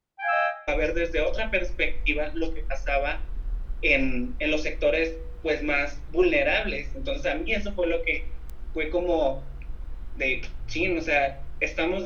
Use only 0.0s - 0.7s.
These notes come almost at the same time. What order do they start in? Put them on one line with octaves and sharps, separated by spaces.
G5 G#5 F5 E6 D#5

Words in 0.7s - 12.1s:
a ver desde otra perspectiva lo que pasaba en, en los sectores pues más vulnerables. Entonces a mí eso fue lo que fue como de chin, o sea, estamos